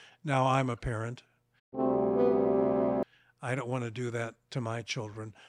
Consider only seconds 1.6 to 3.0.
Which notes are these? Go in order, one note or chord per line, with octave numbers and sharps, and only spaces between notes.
D2 C3 G3 A3 C4
B3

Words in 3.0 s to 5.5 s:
I don't want to do that to my children.